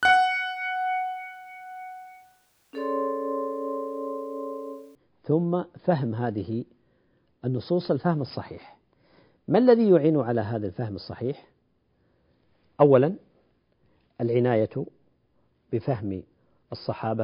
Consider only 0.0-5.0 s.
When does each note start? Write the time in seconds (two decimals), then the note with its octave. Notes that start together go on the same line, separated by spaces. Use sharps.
0.03 F#5 F#6
2.73 C#4 G#4 A4 C#5 D5 C6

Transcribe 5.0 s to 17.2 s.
ثم فهم هذه النصوص الفهم الصحيح. ما الذي يعين على هذا الفهم الصحيح؟ أولا العناية بفهم الصحابة